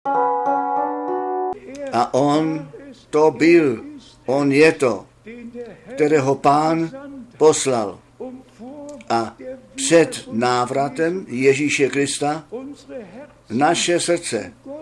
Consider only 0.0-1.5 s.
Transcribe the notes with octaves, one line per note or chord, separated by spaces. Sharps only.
C#4
B3
C#4
D4
F#4